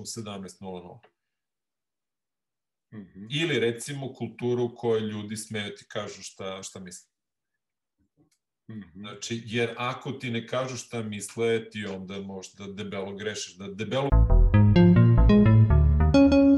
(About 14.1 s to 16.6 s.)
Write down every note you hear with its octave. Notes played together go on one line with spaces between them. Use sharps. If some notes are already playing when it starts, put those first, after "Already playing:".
A1
E1
G#2
F3
A#2
A1
G#3
A2
D2
D#2
C#4
C#4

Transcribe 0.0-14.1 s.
u 17.00. Mm -hmm. Ili recimo kulturu u kojoj ljudi smeju ti kažu šta, šta misle. Mm -hmm. Znači, jer ako ti ne kažu šta misle, ti onda možda debelo grešiš, da debelo